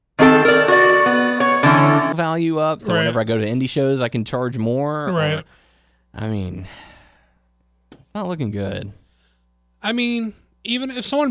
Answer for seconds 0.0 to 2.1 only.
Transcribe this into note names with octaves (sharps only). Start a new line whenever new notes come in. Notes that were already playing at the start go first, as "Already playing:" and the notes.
D#3 C4 D4 A4 G5
A#4 D5
F#4 D5
B3
C#5
D3 E3 C#4